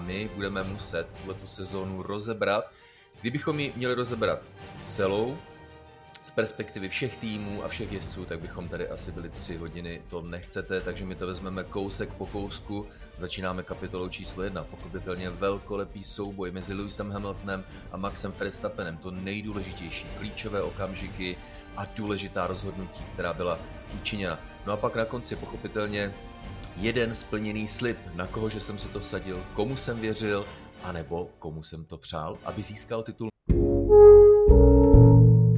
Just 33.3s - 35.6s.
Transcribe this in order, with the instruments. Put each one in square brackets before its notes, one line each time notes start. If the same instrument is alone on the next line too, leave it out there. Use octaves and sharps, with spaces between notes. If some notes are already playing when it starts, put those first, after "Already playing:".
[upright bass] F#1 [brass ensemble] C#2
[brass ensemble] G#4
[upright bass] B1 G3 [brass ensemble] C#4 A4 A#4
[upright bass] A#2 E3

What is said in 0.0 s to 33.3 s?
my budeme muset tuto sezónu rozebrat. Kdybychom ji měli rozebrat celou, z perspektivy všech týmů a všech jezdců, tak bychom tady asi byli tři hodiny, to nechcete, takže my to vezmeme kousek po kousku. Začínáme kapitolou číslo jedna, pochopitelně velkolepý souboj mezi Lewisem Hamiltonem a Maxem Verstappenem, to nejdůležitější, klíčové okamžiky a důležitá rozhodnutí, která byla učiněna. No a pak na konci pochopitelně jeden splněný slib, na koho že jsem se to vsadil, komu jsem věřil, anebo komu jsem to přál, aby získal titul